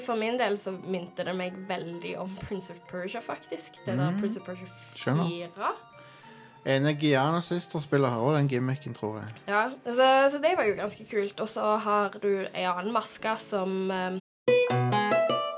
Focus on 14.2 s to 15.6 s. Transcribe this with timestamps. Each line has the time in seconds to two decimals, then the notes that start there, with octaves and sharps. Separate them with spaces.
14.48 B4
14.70 B2
14.92 G#3
15.11 E5
15.29 D5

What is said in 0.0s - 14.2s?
For min del så minte det meg veldig om Prince of Persia, faktisk. Det der Prince of Persia 4. Mm. Skjønner. Ene Giana Sister-spiller har også den gimmicken, tror jeg. Ja, så, så det var jo ganske kult. Og så har du ei annen maske som Å,